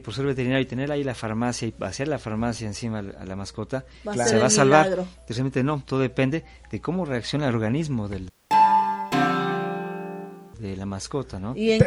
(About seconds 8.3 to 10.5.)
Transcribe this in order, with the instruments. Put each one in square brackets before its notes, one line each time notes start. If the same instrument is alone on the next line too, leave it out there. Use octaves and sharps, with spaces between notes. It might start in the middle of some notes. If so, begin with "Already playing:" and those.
[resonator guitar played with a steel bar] G3 A5
D3 F3 G3 C4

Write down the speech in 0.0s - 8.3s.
por ser veterinario y tener ahí la farmacia y hacer la farmacia encima a la- mascota Va a Claro. se va a salvar. Y Realmente no, todo depende de cómo reacciona el organismo del-